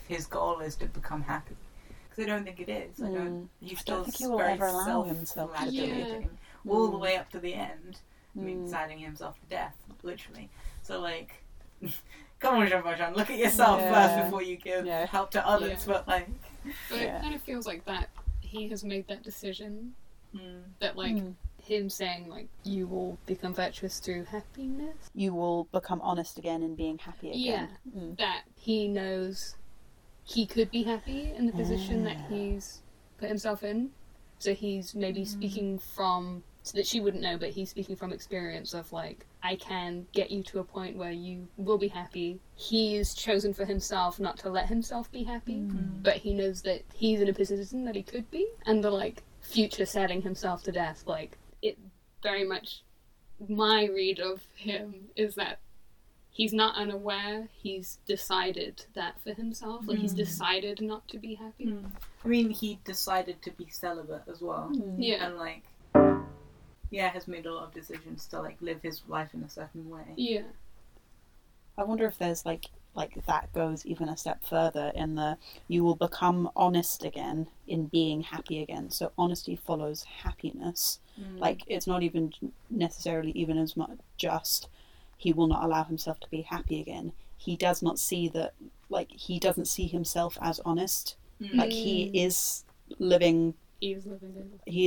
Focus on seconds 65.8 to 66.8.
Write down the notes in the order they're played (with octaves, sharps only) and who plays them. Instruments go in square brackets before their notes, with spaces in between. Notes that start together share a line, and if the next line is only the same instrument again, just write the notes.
[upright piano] F2 D3 G3 D4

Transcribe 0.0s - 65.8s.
his goal is to become happy. Because I don't think it is. I don't. He's Mm. I still don't think he will ever allow himself to do it. self-flagelating, all the Mm. way up to the end. I mean, Mm. signing himself to death, literally. So like, come on, Jean Valjean, look at yourself Yeah. first before you give Yeah. help to others. Yeah. But like, But Yeah. it kind of feels like that he has made that decision mm, that like Mm. him saying like you will become virtuous through happiness. you will become honest again in being happy again. Mm. That he knows he could be happy in the position that he's put himself in. So he's maybe speaking from so that she wouldn't know, but he's speaking from experience of like I can get you to a point where you will be happy. He's chosen for himself not to let himself be happy, mm. but he knows that he's in a position that he could be, and the like future setting himself to death, like it very much. My read of him is that he's not unaware. He's decided that for himself. Like he's mm. decided not to be happy. Mm. I mean, he decided to be celibate as well, Yeah, and like,